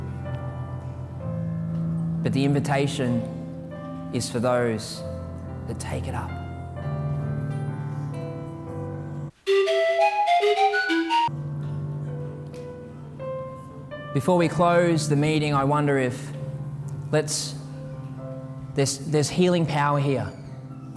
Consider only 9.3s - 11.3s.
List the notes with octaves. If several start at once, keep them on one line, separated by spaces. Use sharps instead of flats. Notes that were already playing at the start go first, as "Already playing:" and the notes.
G4
E5
G#5
F5
G#4
G5
F#6
E4
A#5